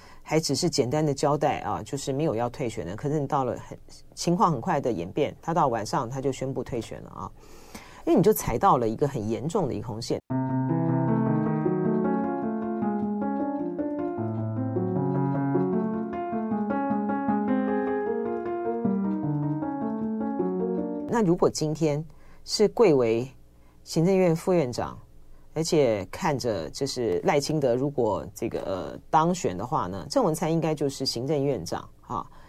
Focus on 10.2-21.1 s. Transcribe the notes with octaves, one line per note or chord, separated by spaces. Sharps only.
C3
C3
E3
C3
A3
D#3
D#3
F#3
A3
C#4
F4
A3
F4
G#3
G#3
C#4
D4
F3
D4
F4
A2
A2
C4
F#3
C#3
C#3
C#3
F#3
A3
F4
F4
A3
G#3
C#4
G#3
C#4
G#3
C4
G#4
G#4
A#3
F4
F4
A#3
G3
D#4
D3
D#4
C#4
A3
A3
C#4
F#3
A#3
D4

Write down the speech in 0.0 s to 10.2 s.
还只是简单的交代啊，就是没有要退选的。可是你到了很情况很快的演变，他到晚上他就宣布退选了啊，因为你就踩到了一个很严重的一个红线。